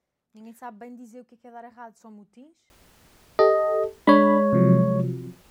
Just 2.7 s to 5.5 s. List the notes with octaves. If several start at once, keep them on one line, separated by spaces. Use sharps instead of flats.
G4 A4 D#5
G#3 D4 C#5 B5
C3 F3 F#3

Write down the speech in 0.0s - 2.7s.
Ninguém sabe bem dizer o que é que é dar errado. São motins?